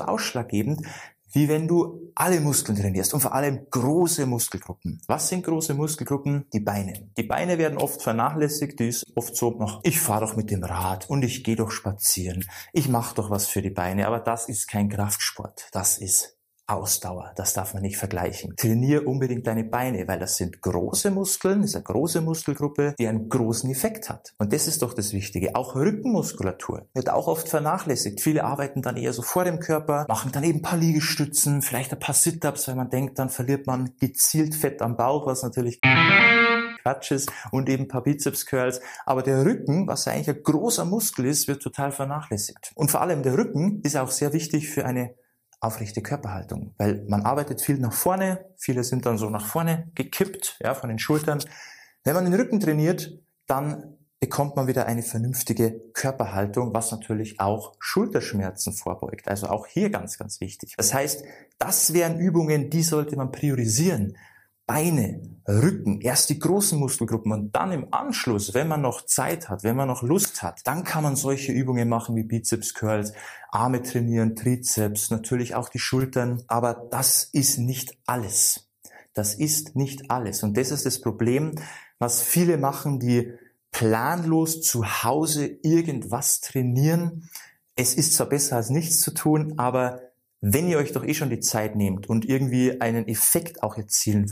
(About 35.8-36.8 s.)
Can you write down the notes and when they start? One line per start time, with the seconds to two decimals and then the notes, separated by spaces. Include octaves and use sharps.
35.84 C3
35.96 E3
36.08 G3
36.20 A#3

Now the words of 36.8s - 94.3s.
Quatsch ist, und eben ein paar Bizeps-Curls. Aber der Rücken, was eigentlich ein großer Muskel ist, wird total vernachlässigt. Und vor allem der Rücken ist auch sehr wichtig für eine aufrechte Körperhaltung, weil man arbeitet viel nach vorne, viele sind dann so nach vorne gekippt, ja, von den Schultern. Wenn man den Rücken trainiert, dann bekommt man wieder eine vernünftige Körperhaltung, was natürlich auch Schulterschmerzen vorbeugt. Also auch hier ganz, ganz wichtig. Das heißt, das wären Übungen, die sollte man priorisieren. Beine, Rücken, erst die großen Muskelgruppen und dann im Anschluss, wenn man noch Zeit hat, wenn man noch Lust hat, dann kann man solche Übungen machen wie Bizeps Curls, Arme trainieren, Trizeps, natürlich auch die Schultern, aber das ist nicht alles. Das ist nicht alles und das ist das Problem, was viele machen, die planlos zu Hause irgendwas trainieren. Es ist zwar besser als nichts zu tun, aber wenn ihr euch doch eh schon die Zeit nehmt und irgendwie einen Effekt auch erzielen